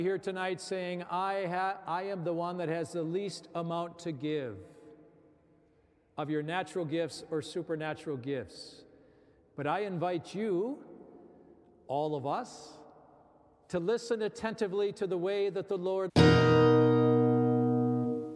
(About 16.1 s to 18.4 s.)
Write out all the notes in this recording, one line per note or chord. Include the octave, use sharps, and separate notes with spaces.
B2 D#4 A#4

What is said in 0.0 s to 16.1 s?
here tonight saying, I, ha- I am the one that has the least amount to give of your natural gifts or supernatural gifts. But I invite you, all of us, to listen attentively to the way that the Lord